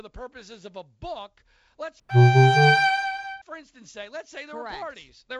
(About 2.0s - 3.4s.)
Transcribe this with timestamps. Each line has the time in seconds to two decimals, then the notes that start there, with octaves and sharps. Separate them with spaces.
2.13 B2 G5
2.33 C3
2.54 D3